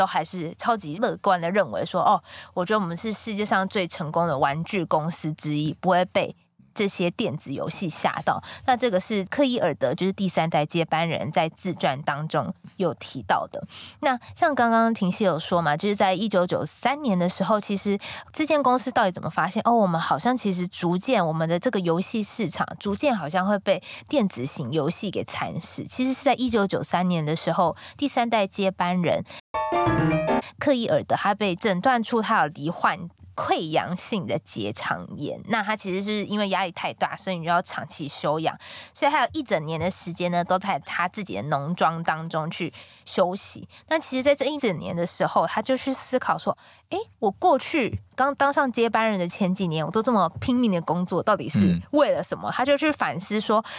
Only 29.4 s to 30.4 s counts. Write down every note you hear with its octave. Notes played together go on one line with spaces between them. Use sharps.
D#5 A5 C#6
F4 D5 F5 A5 D6
A#1 D#4 E4 A5 G#6
D#3 E3
D#5 D7
A#3 C4 G4 C#5 D#5 A5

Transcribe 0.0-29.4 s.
都还是是超级乐观的认为说，哦，我觉得我们是世界上最成功的玩具公司之一，不会被这些电子游戏吓到。那这个是克伊尔德，就是第三代接班人，在自传当中有提到的。那像刚刚婷熙有说嘛，就是在一九九三年的时候，其实这间公司到底怎么发现？哦，我们好像其实逐渐我们的这个游戏市场逐渐好像会被电子型游戏给蚕食。其实是在一九九三年的时候，第三代接班人